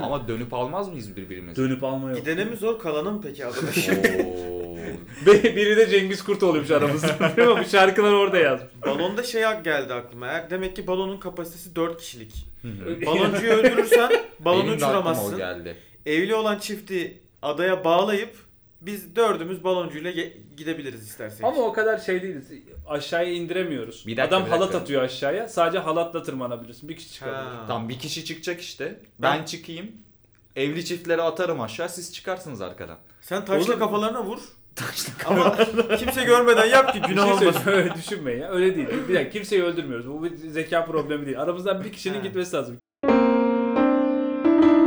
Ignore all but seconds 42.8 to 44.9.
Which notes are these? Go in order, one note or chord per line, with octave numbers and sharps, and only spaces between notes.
C#4
A#3 C4
C4 D4
D4 E4
D#4
D4 E4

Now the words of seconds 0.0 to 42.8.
Yani- olur? Ama dönüp almaz mıyız birbirimizi? Dönüp alma yok. Gidene mi zor kalana mı peki adada? Biri de Cengiz Kurt oluyormuş aramızda. Değil mi? Bu şarkılar orada yazmış. Balonda şey geldi aklıma. Eğer demek ki balonun kapasitesi 4 kişilik. Baloncuyu öldürürsen balonu uçuramazsın. geldi. Evli olan çifti adaya bağlayıp Biz dördümüz baloncuyla ge- gidebiliriz isterseniz. Ama o kadar şey değiliz. Aşağıya indiremiyoruz. Bir dakika, Adam bir halat dakika. atıyor aşağıya. Sadece halatla tırmanabilirsin. Bir kişi çıkabilir. Ha. Tam bir kişi çıkacak işte. Ben, Ben- çıkayım. Evli çiftlere atarım aşağı siz çıkarsınız arkadan. Sen taşla Olur. kafalarına vur. Ama kimse görmeden yap ki günah şey olmasın. söyleyeyim, öyle düşünmeyin ya. Öyle değil. Bir dakika kimseyi öldürmüyoruz. Bu bir zeka problemi değil. Aramızdan bir kişinin gitmesi lazım.